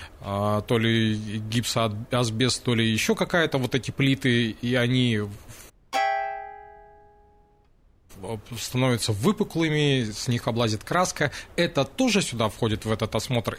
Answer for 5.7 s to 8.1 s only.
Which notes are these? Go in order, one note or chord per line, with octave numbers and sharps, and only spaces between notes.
G#4 E5 G5 C#6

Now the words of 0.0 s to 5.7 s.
то ли гипсоасбест, то ли еще какая-то вот эти плиты, и они